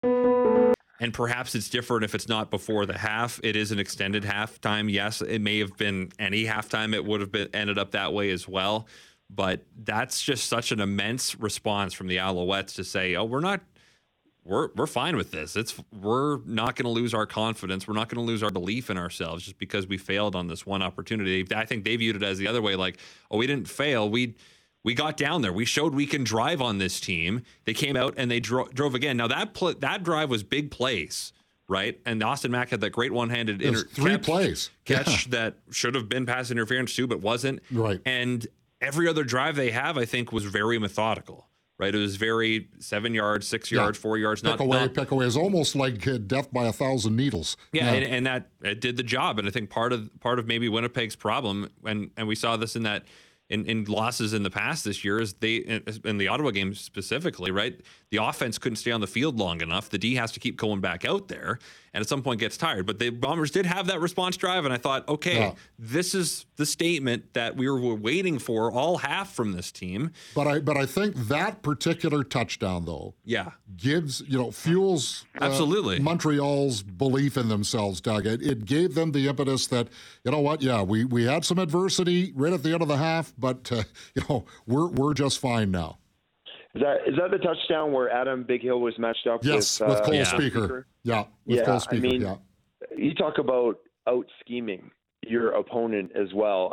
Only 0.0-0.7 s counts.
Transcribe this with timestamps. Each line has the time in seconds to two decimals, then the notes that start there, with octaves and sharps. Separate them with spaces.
0.03 B3
0.24 B3
0.45 A3
0.55 B3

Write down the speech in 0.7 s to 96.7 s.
and perhaps it's different if it's not before the half. It is an extended halftime. Yes, it may have been any halftime. It would have been ended up that way as well. But that's just such an immense response from the Alouettes to say, "Oh, we're not we're we're fine with this. It's we're not going to lose our confidence. We're not going to lose our belief in ourselves just because we failed on this one opportunity. I think they viewed it as the other way, like, oh, we didn't fail. We we got down there. We showed we can drive on this team. They came out and they dro- drove again. Now that pl- that drive was big plays, right? And Austin Mack had that great one-handed inter- three catch, plays catch yeah. that should have been pass interference too, but wasn't. Right. And every other drive they have, I think, was very methodical right? It was very seven yards, six yards, four yards. Pick not away, not, pick away. It's almost like uh, death by a thousand needles. Yeah, yeah. And, and, that it did the job. And I think part of part of maybe Winnipeg's problem, and and we saw this in that in, in losses in the past this year is they in the Ottawa game specifically, right? The offense couldn't stay on the field long enough. The D has to keep going back out there, and at some point gets tired. But the Bombers did have that response drive, and I thought, okay, yeah. this is the statement that we were waiting for all half from this team. But I but I think that particular touchdown though, yeah, gives you know fuels uh, absolutely Montreal's belief in themselves, Doug. It, it gave them the impetus that you know what, yeah, we we had some adversity right at the end of the half but uh, you know we're we're just fine now. Is that is that the touchdown where Adam Bighill was matched up? Yes, with, with uh, Cole yeah. Spieker. Yeah, with yeah, Cole Spieker. I mean, yeah. you talk about out scheming your opponent as well.